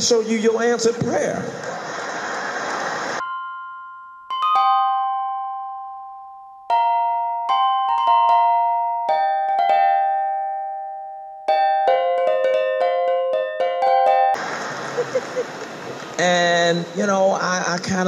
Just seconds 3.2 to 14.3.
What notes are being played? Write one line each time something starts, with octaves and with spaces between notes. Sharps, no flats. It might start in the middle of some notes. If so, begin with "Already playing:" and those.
Already playing: C6 F6
C6
D#6
G5 C6
F5 A#5
G5 C6
A#5
C6
F5 A#5
F5 A#5
D#5 G5
G5
F5
D#5 G5
D#5 G5
C5 F5
C5
D#5
C5
D#5
C5 F5
C5
D#5
C5 F5
G5
C5 F5
D#5 G5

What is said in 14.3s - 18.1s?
and you know, I, I kind